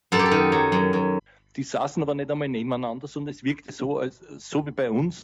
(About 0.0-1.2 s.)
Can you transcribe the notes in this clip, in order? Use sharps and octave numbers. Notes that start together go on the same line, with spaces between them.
F#2 A4
G4
A4
D#3
F#3
F#2
F#2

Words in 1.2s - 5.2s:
die saßen aber nicht einmal nebeneinander, sondern es wirkte so, als, so wie bei uns,